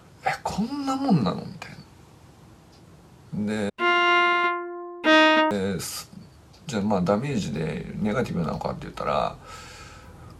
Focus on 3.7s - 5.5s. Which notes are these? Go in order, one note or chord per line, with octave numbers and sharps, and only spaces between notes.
F4
D#4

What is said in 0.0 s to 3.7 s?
えこんなもんなの？みたいな。